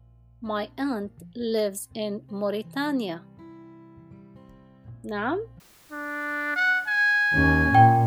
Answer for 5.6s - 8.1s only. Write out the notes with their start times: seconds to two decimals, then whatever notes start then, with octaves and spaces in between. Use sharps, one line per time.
5.92 D4
6.56 F#5
6.88 G#5
7.33 D#2 C#4
7.75 A#2 G5